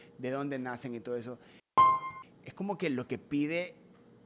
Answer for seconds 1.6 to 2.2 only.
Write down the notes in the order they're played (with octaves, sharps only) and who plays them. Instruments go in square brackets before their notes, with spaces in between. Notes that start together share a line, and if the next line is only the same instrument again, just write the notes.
[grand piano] C6